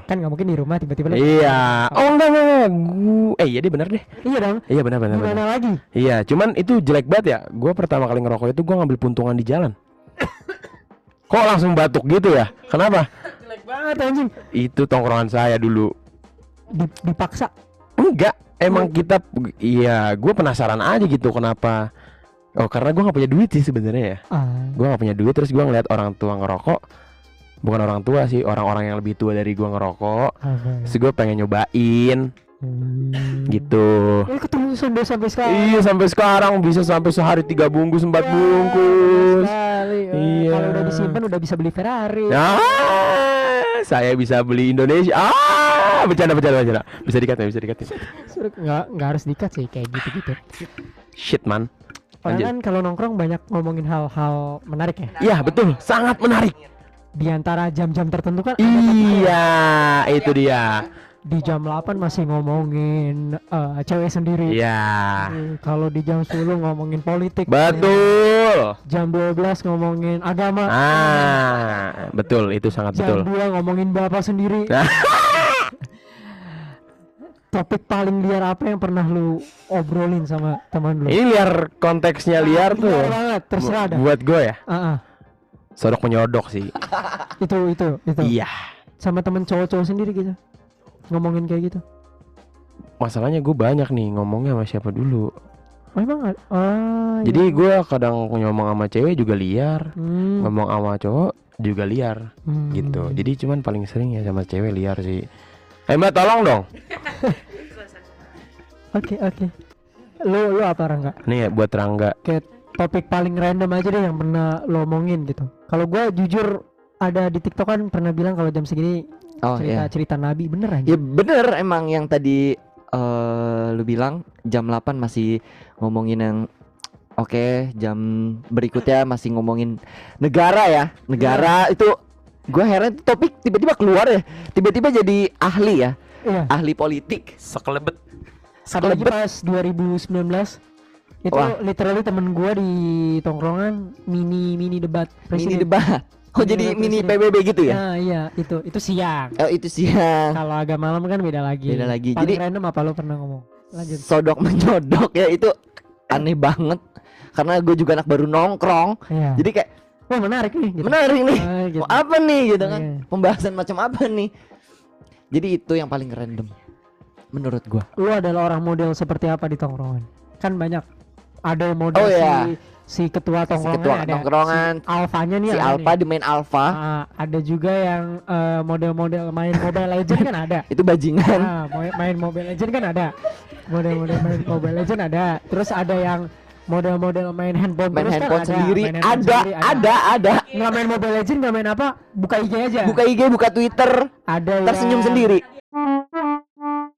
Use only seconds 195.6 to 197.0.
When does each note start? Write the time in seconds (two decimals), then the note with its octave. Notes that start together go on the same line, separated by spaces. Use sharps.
195.75 D4
195.85 C#4
196.14 E4
196.22 D4
196.59 D4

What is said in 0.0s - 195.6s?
Kan nggak mungkin di rumah tiba-tiba. lu- Iya. Oh enggak enggak. enggak. Gua eh iya dia benar deh. Iya dong. Iya benar benar. Gimana lagi? Iya, cuman itu jelek banget ya. Gua pertama kali ngerokok itu gua ngambil puntungan di jalan. Kok langsung batuk gitu ya? Kenapa? Jelek banget anjing. Itu tongkrongan saya dulu. Di- dipaksa. Enggak, emang kita iya, gua penasaran aja gitu kenapa. Oh, karena gua nggak punya duit sih sebenarnya ya. Ah. Gua nggak punya duit terus gua ngeliat orang tua ngerokok. Bukan orang tua sih, orang-orang yang lebih tua dari gua ngerokok. Apa? Terus gue pengen nyobain Hmm. gitu. Eh, ketemu sampai sampai sekarang. Iya sampai sekarang bisa sampai sehari tiga bungkus empat bungkus. Sekali. Iya. Kalau udah disimpan udah bisa beli Ferrari. Ah, saya bisa beli Indonesia. Ah, bercanda bercanda bercanda. Bisa dikat ya, bisa dikat. ya. Suruh- Nggak nggak harus dikat sih kayak gitu-gitu. Shit man. Orang Lanjut. kan kalau nongkrong banyak ngomongin hal-hal menarik ya. Iya betul, sangat menarik. Di antara jam-jam tertentu kan Iya, itu dia. di jam 8 masih ngomongin eh, cewek sendiri. Iya, Kalau di jam 10 ngomongin politik. betul. Jam 12 ngomongin agama. Ah, betul, itu sangat jam betul. 2 ngomongin bapak sendiri. Topik paling liar apa yang pernah lu obrolin sama teman lu? Ini liar konteksnya liar tuh. Liar banget, terserah dah. Buat gue ya, Ah, ah. sodok menyodok sih. itu itu itu. Iya. Sama temen cowok-cowok sendiri gitu. Ngomongin kayak gitu. Masalahnya gue banyak nih ngomongnya sama siapa dulu. Oh, emang ada? Ah, iya. Jadi gue kadang ngomong sama cewek juga liar, Hmm, ngomong sama cowok juga liar hmm. gitu. Jadi cuman paling sering ya sama cewek liar sih. Eh mbak tolong dong. Oke, oke. Lu lu apa Rangga? Nih ya buat Rangga. Kayak topik paling random aja deh yang pernah lo omongin gitu. Kalau gua jujur ada di TikTok kan pernah bilang kalau jam segini oh cerita iya cerita nabi bener aja. ya bener emang yang tadi eh lu bilang jam 8 masih ngomongin yang Oke, jam berikutnya masih ngomongin negara ya. Negara itu gua heran topik tiba-tiba keluar ya. Tiba-tiba jadi ahli ya, Iya. ahli politik. Sekelebet. Apalagi Sekelebet. pas 2019 itu Wah. literally temen gua di tongkrongan mini mini debat Mini presiden. debat. Oh Mini jadi debat mini presiden. PBB gitu ya? Nah, iya itu itu siang. Oh itu ya. Kalau agak malam kan beda lagi. Beda lagi. Paling Jadi- random apa lo pernah ngomong? Lanjut. Sodok menyodok ya itu aneh banget. Karena gue juga anak baru nongkrong. Iya. Jadi kayak Wah menarik nih. Gitu. menarik nih. Ah, gitu. Apa nih gitu kan? Iya. Pembahasan macam apa nih? Jadi itu yang paling random menurut gua. Lu adalah orang model seperti apa di tongkrongan? Kan banyak. Ada model Oh, si iya. si ketua Si tongkrongan ketua ada. tongkrongan, Si alfanya nih si nih. the main Alpha, Ah, ada juga yang eh, model-model main Mobile Legend kan ada. itu bajingan. Mau- main Mobile Legend kan ada. Model-model main Mobile Legend ada. Terus ada yang model-model main handphone main kan handphone ada, sendiri. Main handphone ada, sendiri ada. ada nggak main Mobile Legend nggak main apa buka IG aja. Buka IG buka Twitter. Ada tersenyum yang sendiri.